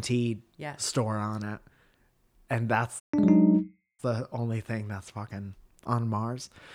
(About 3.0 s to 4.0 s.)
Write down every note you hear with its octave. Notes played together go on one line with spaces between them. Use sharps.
F#3 G#3 D4 D#4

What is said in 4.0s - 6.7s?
the only thing that's fucking on Mars.